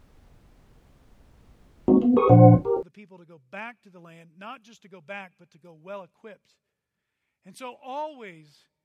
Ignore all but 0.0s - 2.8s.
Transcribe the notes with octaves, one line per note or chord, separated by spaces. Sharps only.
G#3 A#3 C4 D#4 F#4
A#3 B3
G4 G#4 A#4 B4 C#6 D#6
A#2 F3 D4 C5 F#5
G4 A#4